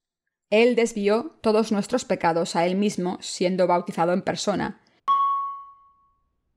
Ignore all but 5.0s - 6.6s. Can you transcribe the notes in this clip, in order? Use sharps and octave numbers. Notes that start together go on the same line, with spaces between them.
C#6